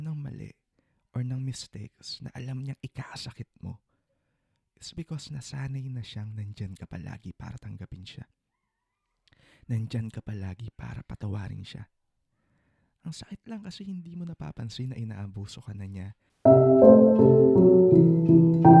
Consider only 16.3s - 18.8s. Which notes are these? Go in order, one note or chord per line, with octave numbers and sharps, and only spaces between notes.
C3 E5
A3 C5
C3 A4
F#3
E3
E3
E3 G5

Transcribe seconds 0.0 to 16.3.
ng mali or ng mistakes na alam niyang ikakasakit mo is because nasanay na siyang nandyan ka palagi para tanggapin siya. Nandyan ka palagi para patawarin siya. Ang sakit lang kasi hindi mo napapansin na inaabuso ka na niya.